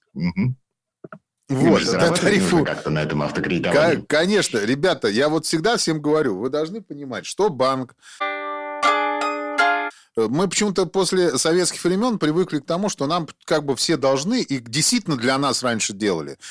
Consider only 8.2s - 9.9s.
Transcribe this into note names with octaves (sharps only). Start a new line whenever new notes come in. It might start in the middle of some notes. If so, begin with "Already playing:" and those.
Already playing: D4 G4
D4 F4 G#4 D6
D#6
D4 F4 G#4 F6